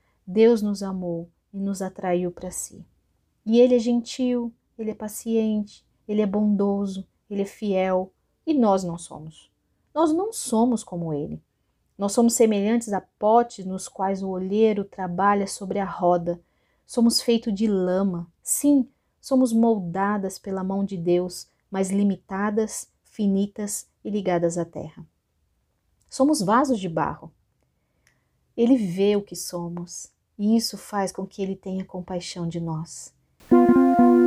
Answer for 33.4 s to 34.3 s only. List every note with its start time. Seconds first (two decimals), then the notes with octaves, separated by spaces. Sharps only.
33.51 B3 F4
33.69 B3
33.76 C4
33.99 B3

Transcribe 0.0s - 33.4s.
Deus nos amou e nos atraiu para si. E Ele é gentil, Ele é paciente, Ele é bondoso, Ele é fiel, e nós não somos. Nós não somos como Ele. Nós somos semelhantes a potes nos quais o olheiro trabalha sobre a roda Somos feitos de lama. Sim, somos moldadas pela mão de Deus, mas limitadas, finitas e ligadas à terra. Somos vasos de barro. Ele vê o que somos E isso faz com que ele tenha compaixão de nós.